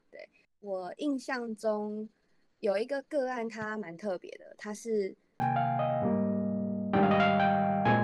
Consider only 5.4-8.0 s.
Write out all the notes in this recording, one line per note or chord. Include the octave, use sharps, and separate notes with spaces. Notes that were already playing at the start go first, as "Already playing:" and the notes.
Already playing: C3 D#3 A#3 G5 G#5
F5
D#5
G#2 G3 A#3
G#2 D#3 G3 G5
F5
D#5
F5
G5
A#2 G#3 C4 G#5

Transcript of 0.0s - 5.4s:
对我印象中有一个个案，它蛮特别的，它是。